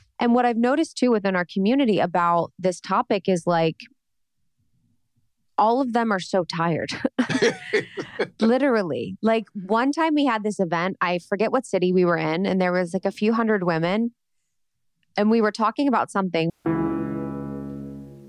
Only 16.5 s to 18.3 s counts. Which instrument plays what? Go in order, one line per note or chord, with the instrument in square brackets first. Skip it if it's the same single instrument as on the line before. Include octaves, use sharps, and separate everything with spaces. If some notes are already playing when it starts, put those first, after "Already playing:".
[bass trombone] C#2 [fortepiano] E3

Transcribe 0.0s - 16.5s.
And what I've noticed too within our community about this topic is like, all of them are so tired. Literally. Like one time we had this event, I forget what city we were in, and there was like a few hundred women. And we were talking about something.